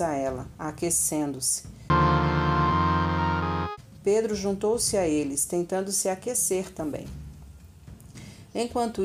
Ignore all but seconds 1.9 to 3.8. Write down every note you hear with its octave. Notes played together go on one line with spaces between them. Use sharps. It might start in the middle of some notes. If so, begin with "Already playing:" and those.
Already playing: D#2 D3 F3 C5
C5
F2 D#3
C5
A#4
G#4